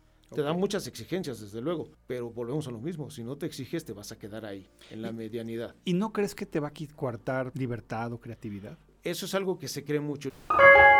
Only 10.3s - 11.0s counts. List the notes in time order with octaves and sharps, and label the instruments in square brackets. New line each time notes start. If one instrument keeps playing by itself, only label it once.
[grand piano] D#6
[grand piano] C#5 C#6 [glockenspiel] F6 G#6 C7 F#7
[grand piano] G#4 G#5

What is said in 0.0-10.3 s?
Okay. Te da muchas exigencias, desde luego, pero volvemos a lo mismo. Si no te exiges, te vas a quedar ahí, en la ¿Y, medianidad. ¿Y no crees que te va a coartar libertad o creatividad? Eso es algo que se cree mucho.